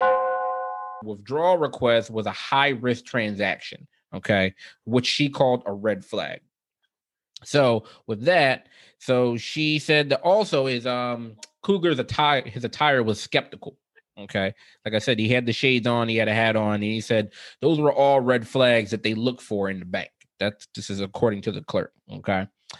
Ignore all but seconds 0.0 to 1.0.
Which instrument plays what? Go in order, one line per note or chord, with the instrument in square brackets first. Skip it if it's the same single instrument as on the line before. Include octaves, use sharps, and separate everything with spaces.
[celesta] C5 F#5 G#5 C6 F#6